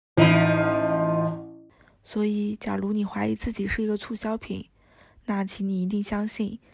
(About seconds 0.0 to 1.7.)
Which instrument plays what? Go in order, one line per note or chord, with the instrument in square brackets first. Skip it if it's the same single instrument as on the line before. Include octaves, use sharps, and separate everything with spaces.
[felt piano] A1 [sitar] F3 D#4 E4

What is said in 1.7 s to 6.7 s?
所以，假如你怀疑自己是一个促销品，那请你一定相信